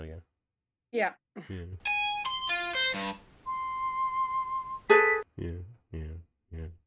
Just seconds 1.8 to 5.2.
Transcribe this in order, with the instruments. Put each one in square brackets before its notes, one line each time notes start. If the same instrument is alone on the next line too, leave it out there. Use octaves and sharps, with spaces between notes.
[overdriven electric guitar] G#5
C6
F4
C5
G2
[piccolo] C6
[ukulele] G#4 A4 B4 [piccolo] B6